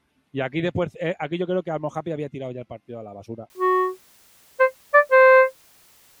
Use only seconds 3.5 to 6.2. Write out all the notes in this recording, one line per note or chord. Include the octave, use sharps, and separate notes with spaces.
F#4
C5
D5
C5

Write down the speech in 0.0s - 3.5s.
Y aquí después, eh, aquí yo creo que Almo Happy había tirado ya el partido a la basura.